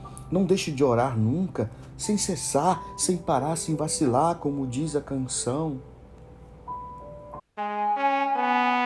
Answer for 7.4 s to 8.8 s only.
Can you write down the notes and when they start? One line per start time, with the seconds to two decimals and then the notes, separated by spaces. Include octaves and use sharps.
7.57 G#3 G#5
7.97 C#4
8.36 B3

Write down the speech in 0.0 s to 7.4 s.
Não deixe de orar nunca, sem cessar, sem parar, sem vacilar, como diz a canção.